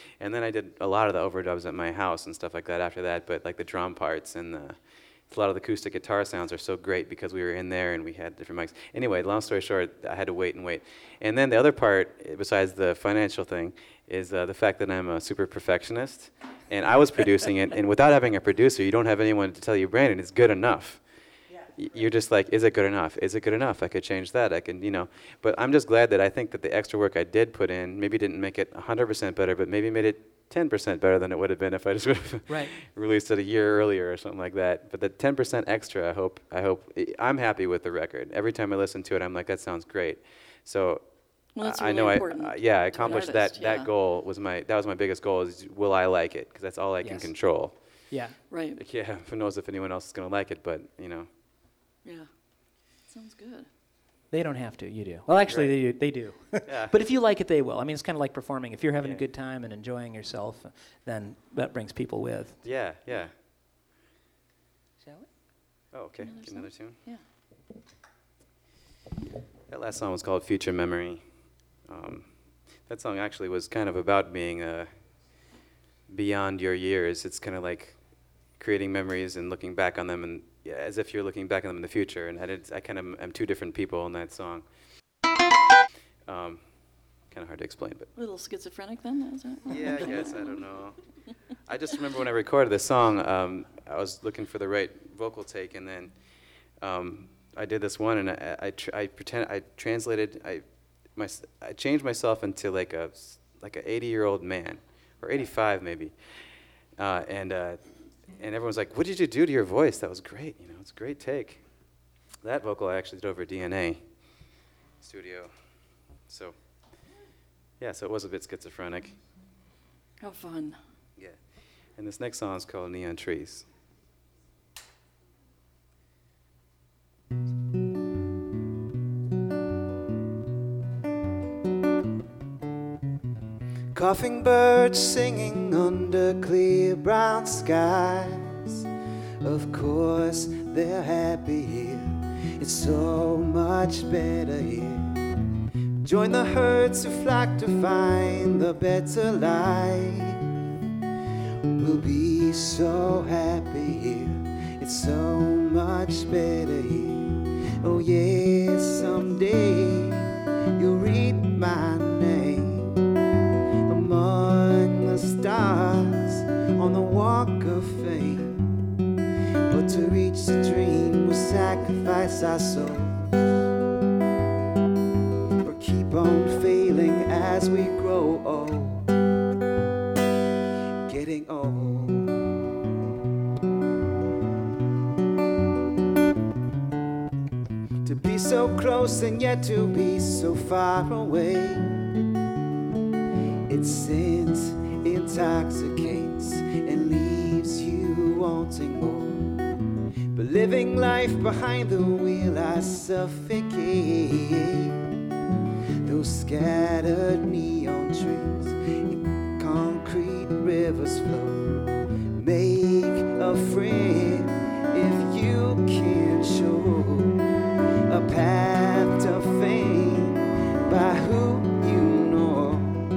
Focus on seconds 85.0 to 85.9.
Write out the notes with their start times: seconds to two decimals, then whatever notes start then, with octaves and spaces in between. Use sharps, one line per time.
85.24 E4
85.36 F4 C6
85.51 B5 C6
85.70 B4 G5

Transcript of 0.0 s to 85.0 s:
And then I did a lot of the overdubs at my house and stuff like that after that. But like the drum parts and the a lot of the acoustic guitar sounds are so great because we were in there and we had different mics. Anyway, long story short, I had to wait and wait. And then the other part, besides the financial thing, is uh, the fact that I'm a super perfectionist. And I was producing it, and without having a producer, you don't have anyone to tell you, Brandon, it's good enough. Y- You're just like, is it good enough? Is it good enough? I could change that. I can, you know. But I'm just glad that I think that the extra work I did put in maybe didn't make it 100% better, but maybe made it 10% better than it would have been if I just would have Right. released it a year earlier or something like that. But the 10% extra, I hope, I hope, I'm happy with the record. Every time I listen to it, I'm like, that sounds great. So Well, that's I really know important I, uh, yeah, I accomplished artist, that, yeah. that goal was my, that was my biggest goal is will I like it? Because that's all I can control. Yeah. Right. Like, yeah, who knows if anyone else is going to like it, but, you know. Yeah. Sounds good. They don't have to. You do. Well, actually, Right. they do. They do. Yeah. but if you like it, they will. I mean, it's kind of like performing. If you're having a good time and enjoying yourself, then that brings people with. Yeah, yeah. Shall we? Oh, okay. Another Get another tune. Yeah. That last song was called Future Memory. Um, that song actually was kind of about being uh, beyond your years. It's kind of like creating memories and looking back on them, and yeah, as if you're looking back on them in the future. And I, did, I kind of am two different people in that song.